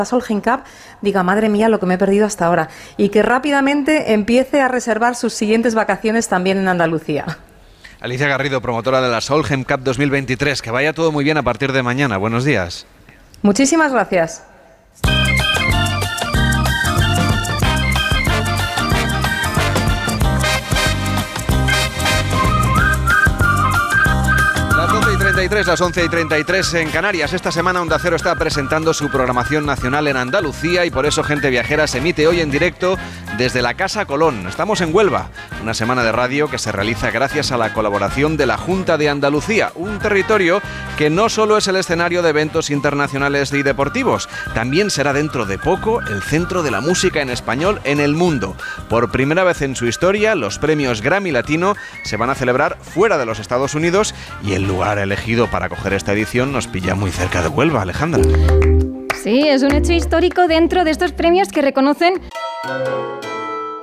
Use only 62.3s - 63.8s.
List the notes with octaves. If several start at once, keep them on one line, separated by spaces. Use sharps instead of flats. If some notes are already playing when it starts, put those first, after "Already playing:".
E5 A#5
C3 B3 F#4 C5 F#6
C#4 F4 G#4 A#4
D#4 A4 B4 E5 G5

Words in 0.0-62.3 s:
Solheim Cup, diga, madre mía, lo que me he perdido hasta ahora, y que rápidamente empiece a reservar sus siguientes vacaciones también en Andalucía. Alicia Garrido, promotora de la Solheim Cup 2023. Que vaya todo muy bien a partir de mañana. Buenos días. Muchísimas gracias. Las 11 y 33 en Canarias. Esta semana Onda Cero está presentando su programación nacional en Andalucía y por eso Gente Viajera se emite hoy en directo desde la Casa Colón. Estamos en Huelva, una semana de radio que se realiza gracias a la colaboración de la Junta de Andalucía, un territorio que no solo es el escenario de eventos internacionales y deportivos, también será dentro de poco el centro de la música en español en el mundo. Por primera vez en su historia, los premios Grammy Latino se van a celebrar fuera de los Estados Unidos y el lugar elegido para coger esta edición nos pilla muy cerca de Huelva, Alejandra. Sí, es un hecho histórico dentro de estos premios que reconocen